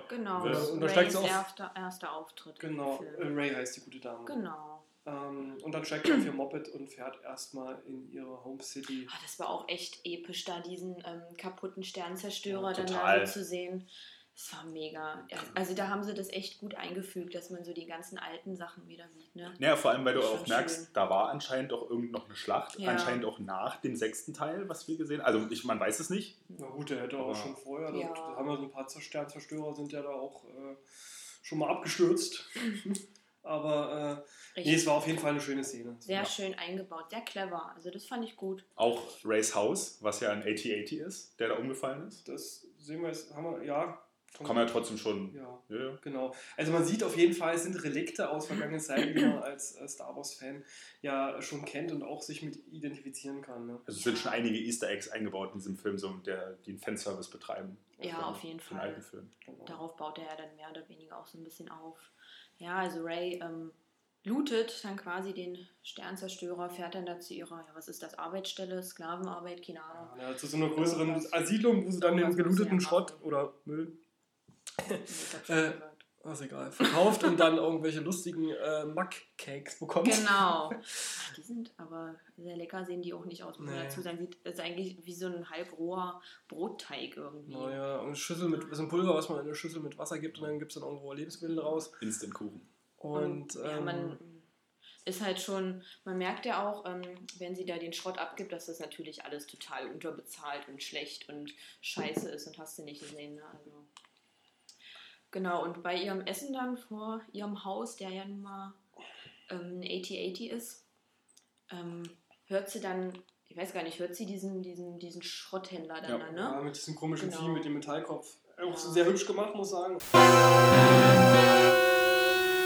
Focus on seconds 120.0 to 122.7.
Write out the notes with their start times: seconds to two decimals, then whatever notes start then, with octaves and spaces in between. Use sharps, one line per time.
120.14 B2 B3 F4 C5 G5 E6
120.72 C3 G3
121.34 F#4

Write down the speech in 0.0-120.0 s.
Genau. Ja, und dann steigt sie auf- erster, erster Auftritt. Genau, äh, Ray heißt die gute Dame. Genau. Ähm, und dann steigt sie auf ihr Moped und fährt erstmal in ihre Home City. Ah, das war auch echt episch, da diesen ähm, kaputten Sternzerstörer Ja, dann da zu sehen. Das war mega. Ja, Also da haben sie das echt gut eingefügt, dass man so die ganzen alten Sachen wieder sieht. Ne? Naja, vor allem, weil du auch merkst, schön. da war anscheinend doch irgend noch eine Schlacht. Ja. Anscheinend auch nach dem sechsten Teil, was wir gesehen haben. Also ich, man weiß es nicht. Na gut, der hätte auch schon vorher, Ja. da haben wir so ein paar Sternzerstörer, sind ja da auch äh, schon mal abgestürzt. Aber äh, nee, es war auf jeden Fall eine schöne Szene. Sehr Ja. schön eingebaut, sehr clever. Also das fand ich gut. Auch Rays Haus, was ja ein AT-80 ist, der da umgefallen ist. Das sehen wir jetzt, haben wir, ja. Kann man ja trotzdem schon. Ja, Ja, ja. genau. Also man sieht auf jeden Fall, es sind Relikte aus vergangenen Zeiten, die man als äh, Star Wars-Fan ja schon kennt und auch sich mit identifizieren kann. Ne? Also es sind schon einige Easter Eggs eingebaut in diesem Film, so, der, die einen Fanservice betreiben. Ja, auf jeden Fall. alten Film. Genau. Darauf baut er ja dann mehr oder weniger auch so ein bisschen auf. Ja, also Ray ähm, lootet dann quasi den Sternzerstörer, fährt dann da zu ihrer, ja, was ist das, Arbeitsstelle, Sklavenarbeit, keine Ahnung. Ja, zu so einer größeren Siedlung, wo sie dann den geluteten ja Schrott oder Müll, Äh, was egal, verkauft und dann irgendwelche lustigen äh, Mack-Cakes bekommt. Genau. Ach, die sind aber sehr lecker, sehen die auch nicht aus. Muss man Nee. dazu sagen, sieht ist eigentlich wie so ein halbroher Brotteig irgendwie. Naja, und eine Schüssel mit so ein Pulver, was man in eine Schüssel mit Wasser gibt und dann gibt es dann irgendwo Lebensmittel raus. Instant-Kuchen. Und, ja, ähm, man ist halt schon, man merkt ja auch, ähm, wenn sie da den Schrott abgibt, dass das natürlich alles total unterbezahlt und schlecht und scheiße ist und hast du nicht gesehen. Ne? Also, genau, und bei ihrem Essen dann vor ihrem Haus, der ja nun mal ähm, 8080 ist, ähm, hört sie dann, ich weiß gar nicht, hört sie diesen, diesen, diesen Schrotthändler dann, Ja, da, ne? ja, mit diesem komischen Genau. Vieh, mit dem Metallkopf. Auch Ja. sehr hübsch gemacht, muss ich sagen.